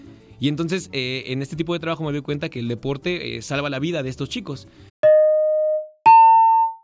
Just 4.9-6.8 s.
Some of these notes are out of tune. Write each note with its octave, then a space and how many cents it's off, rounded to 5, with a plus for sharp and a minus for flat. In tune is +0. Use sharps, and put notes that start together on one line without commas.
D#5 -15
A5 +40